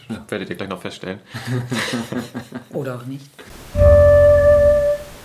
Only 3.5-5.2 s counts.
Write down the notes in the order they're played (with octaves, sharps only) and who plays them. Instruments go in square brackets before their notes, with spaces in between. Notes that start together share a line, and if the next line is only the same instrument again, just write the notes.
[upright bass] F1 D2 [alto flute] D5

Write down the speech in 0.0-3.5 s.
werdet ihr gleich noch feststellen. Oder auch nicht.